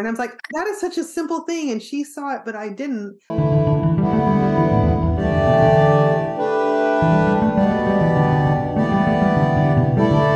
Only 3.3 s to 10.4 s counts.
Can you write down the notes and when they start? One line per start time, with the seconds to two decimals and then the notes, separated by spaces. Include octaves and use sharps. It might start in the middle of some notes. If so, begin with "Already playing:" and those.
Already playing: E3 A3 E4
3.38 D3
3.52 D3
3.67 D3
3.83 E3
3.98 D3 G3 B3 E4
4.13 A3
4.27 G3
4.42 G3
4.58 E3
4.72 A2
4.83 E2
4.87 G2
5.03 E2
5.17 G2 E3 A3 G4 D5
5.32 D3
5.47 B2
5.62 D3
6.37 A3 D4 G4 B4
7.02 E3
7.12 G3
7.27 G3
7.42 A3
7.57 B2 G3 B3 G4 D5
7.71 A3
7.87 G3
8.01 E3
8.17 D3
8.32 D3
8.47 D3
8.76 E3 A3 B3 G4 D5
8.92 G3
9.07 A3
9.22 G3
9.37 D3
9.57 D3
9.77 B2
9.97 G3 A3 E4 A4 D5
10.11 D3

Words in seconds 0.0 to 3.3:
And I was like, that is such a simple thing. And she saw it, but I didn't.